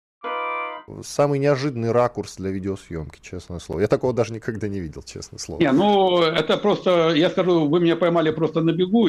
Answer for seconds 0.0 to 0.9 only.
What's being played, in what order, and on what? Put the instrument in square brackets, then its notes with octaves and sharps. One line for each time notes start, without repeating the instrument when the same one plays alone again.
[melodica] D#4 F5 B5 [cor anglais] F4 [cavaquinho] B4 [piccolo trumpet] D6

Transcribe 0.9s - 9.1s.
самый неожиданный ракурс для видеосъемки, честное слово. Я такого даже никогда не видел, честное слово. Не, ну, это просто, я скажу, вы меня поймали просто на бегу.